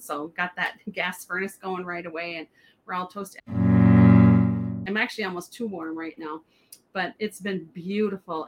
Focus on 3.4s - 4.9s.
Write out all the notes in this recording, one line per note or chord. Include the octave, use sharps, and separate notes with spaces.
F#2 A#2